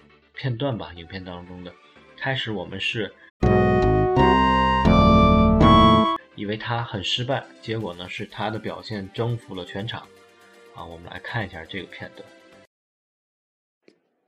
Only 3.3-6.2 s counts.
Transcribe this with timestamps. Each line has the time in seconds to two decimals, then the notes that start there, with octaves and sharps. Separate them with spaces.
3.43 B1 G#2 F#4 D#5
3.82 G#1 D2
4.16 C2 C3 C5 A#5
4.85 D1 F2 A3 D5 D6
5.61 F2 A#2 D#3 E4 C#6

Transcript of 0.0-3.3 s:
片段吧，影片当中的。开始我们是